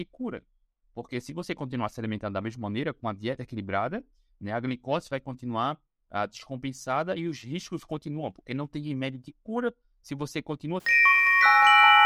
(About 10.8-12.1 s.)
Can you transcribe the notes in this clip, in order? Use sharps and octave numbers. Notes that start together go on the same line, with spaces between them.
A#6 D7 D#7
C#6
A#6
G#5 E6 F#6 B6
G#5 D7 F#7
A5